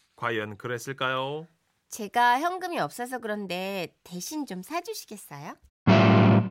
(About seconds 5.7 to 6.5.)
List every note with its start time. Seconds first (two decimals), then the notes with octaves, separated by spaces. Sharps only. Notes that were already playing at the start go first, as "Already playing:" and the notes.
5.87 A2 F#3 G3 C#4 F4 E5